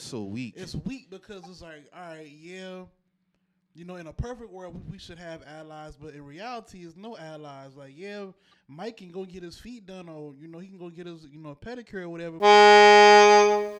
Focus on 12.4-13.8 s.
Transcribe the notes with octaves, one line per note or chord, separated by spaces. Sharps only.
G#3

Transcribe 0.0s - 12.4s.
so weak. it's weak because it's like, all right, yeah, you know, in a perfect world, we- we should have allies, but in reality, it's no allies. Like, yeah, Mike can go get his feet done, or you know, he can go get his, you know, pedicure or whatever.